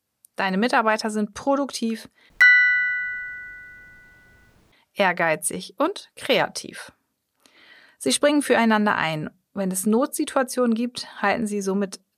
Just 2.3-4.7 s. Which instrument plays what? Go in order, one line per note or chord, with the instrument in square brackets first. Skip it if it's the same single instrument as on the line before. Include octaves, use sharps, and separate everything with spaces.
[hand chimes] F#6 B6